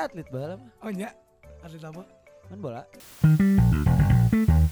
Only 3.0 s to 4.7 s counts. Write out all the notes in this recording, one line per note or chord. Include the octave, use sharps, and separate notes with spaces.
D#3
G3
A#1
D2
E1
F#1
A#1
A3
D#2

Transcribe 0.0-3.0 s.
atlet baheula mah. Oh nya. Atlet apa? Main bola.